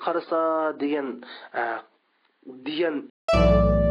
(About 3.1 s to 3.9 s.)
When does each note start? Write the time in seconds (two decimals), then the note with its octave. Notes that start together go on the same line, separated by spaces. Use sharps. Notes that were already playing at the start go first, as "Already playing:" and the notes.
3.28 E5
3.33 B1 A2 E3 D5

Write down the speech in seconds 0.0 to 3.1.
qarasa degan e, degan